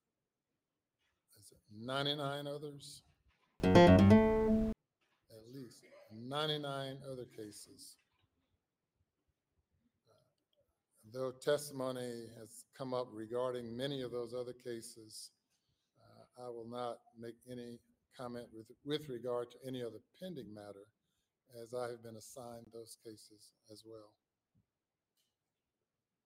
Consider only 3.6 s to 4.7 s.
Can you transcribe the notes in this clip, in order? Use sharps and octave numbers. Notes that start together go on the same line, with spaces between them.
F#2
F3
F#2
G2
A3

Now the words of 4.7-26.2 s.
at least 99 other cases. Though testimony has come up regarding many of those other cases, uh, I will not make any comment with, with regard to any other pending matter, as I have been assigned those cases as well.